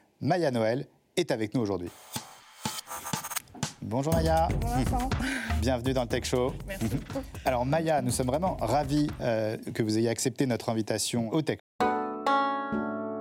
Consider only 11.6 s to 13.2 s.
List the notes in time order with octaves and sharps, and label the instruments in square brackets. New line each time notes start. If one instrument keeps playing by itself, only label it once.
[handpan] A3 D4 F#4 A4 [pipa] B3
[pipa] C#4
[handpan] A3 D4 F#4 A4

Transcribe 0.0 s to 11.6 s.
Maya Noël est avec nous aujourd'hui. Bonjour Maya. Bonjour Bienvenue dans le Tech Show. Merci Alors Maya, nous sommes vraiment ravis euh, que vous ayez accepté notre invitation au Tech